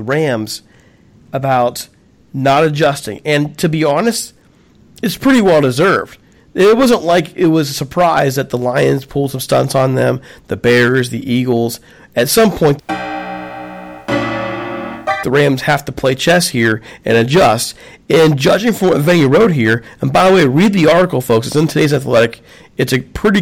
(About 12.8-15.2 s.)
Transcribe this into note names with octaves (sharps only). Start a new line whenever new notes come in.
B1 G5
C2 A#2 C#4 D4 B6
D#5 G5 D6 A6 B6